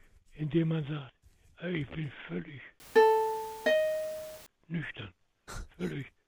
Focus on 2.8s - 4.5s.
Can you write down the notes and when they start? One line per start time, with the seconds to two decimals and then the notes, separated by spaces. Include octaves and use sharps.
2.96 A4
3.66 D#5